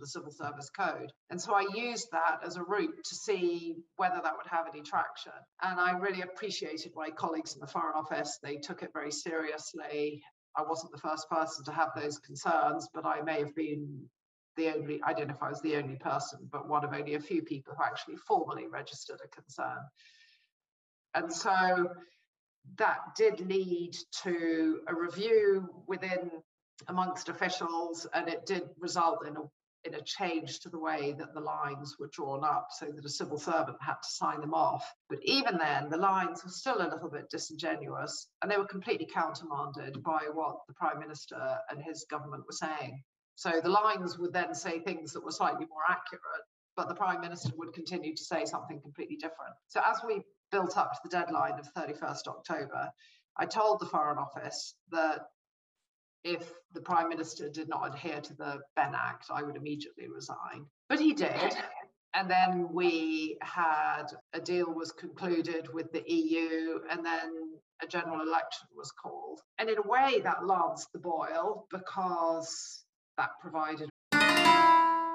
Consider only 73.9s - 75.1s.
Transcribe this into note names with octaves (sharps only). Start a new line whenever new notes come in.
D4
D#5
F4
F5
E4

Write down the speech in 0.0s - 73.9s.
the Civil Service Code. And so I used that as a route to see whether that would have any traction. And I really appreciated my colleagues in the Foreign Office. They took it very seriously. I wasn't the first person to have those concerns, but I may have been the only, I don't know if I was the only person, but one of only a few people who actually formally registered a concern. And so that did lead to a review within amongst officials, and it did result in a in a change to the way that the lines were drawn up so that a civil servant had to sign them off. But even then, the lines were still a little bit disingenuous and they were completely countermanded by what the Prime Minister and his government were saying. So the lines would then say things that were slightly more accurate, but the Prime Minister would continue to say something completely different. So as we built up to the deadline of 31st October, I told the Foreign Office that if the Prime Minister did not adhere to the Benn Act, I would immediately resign. But he did. And then we had a deal was concluded with the EU, and then a general election was called. And in a way, that lanced the boil because that provided